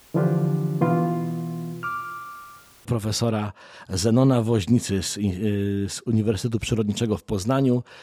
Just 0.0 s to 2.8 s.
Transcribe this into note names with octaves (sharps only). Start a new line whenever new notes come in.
D3 E3 F3 D4 F4 G4
B2 E3 B3 F4
D6 F6